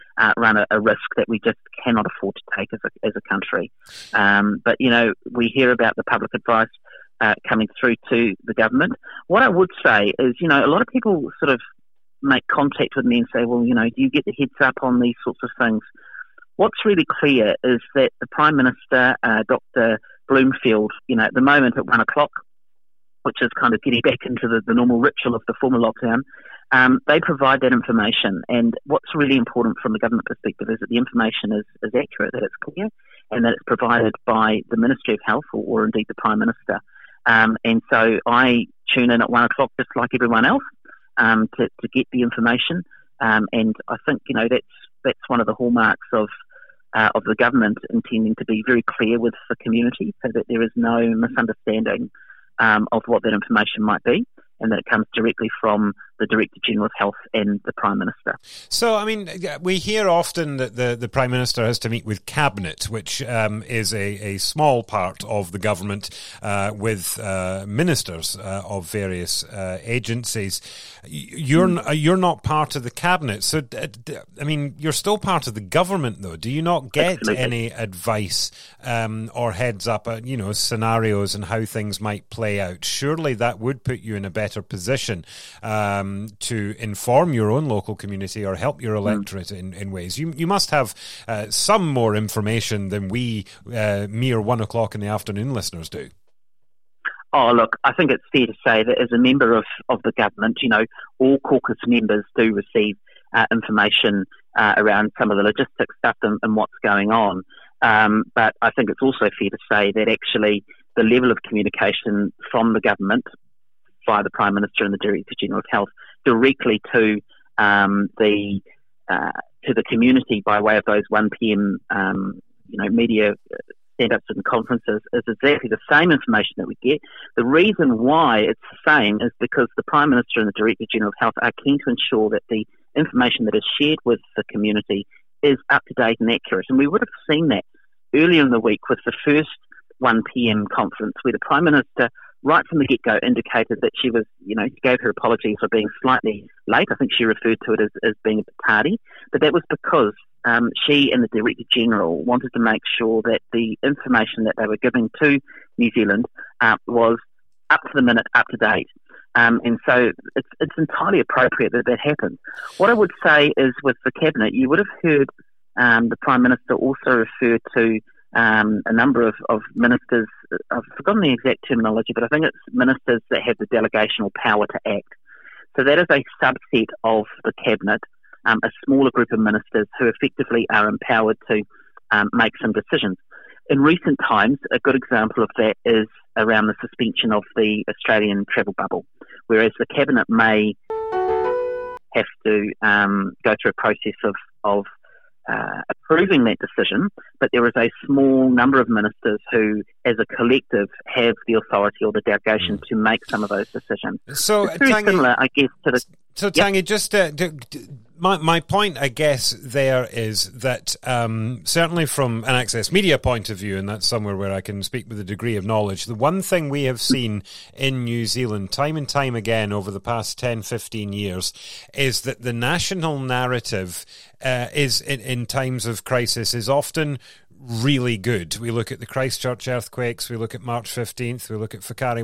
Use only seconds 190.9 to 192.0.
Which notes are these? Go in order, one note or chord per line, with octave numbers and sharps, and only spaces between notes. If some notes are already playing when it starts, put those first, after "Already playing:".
Already playing: A4
F#4
A4
B4